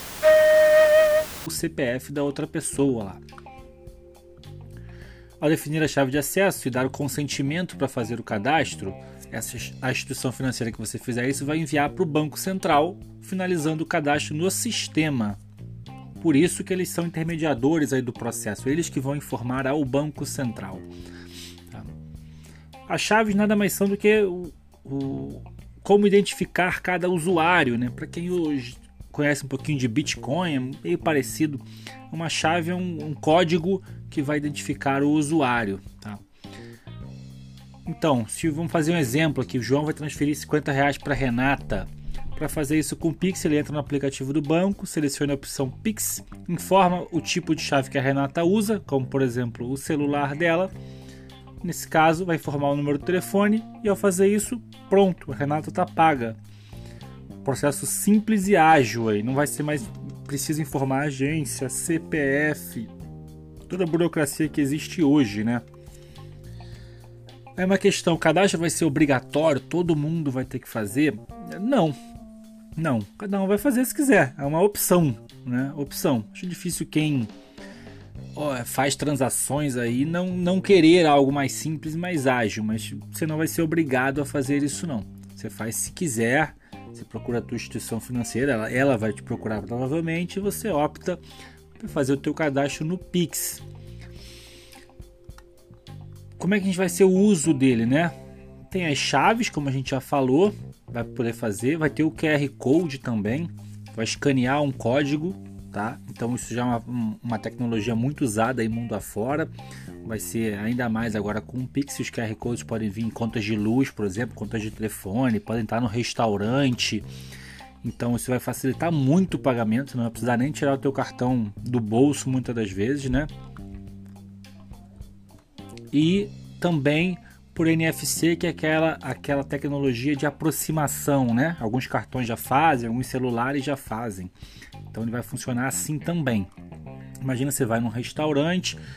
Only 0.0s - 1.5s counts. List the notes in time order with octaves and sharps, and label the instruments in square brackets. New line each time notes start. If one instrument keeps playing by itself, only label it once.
[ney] D#5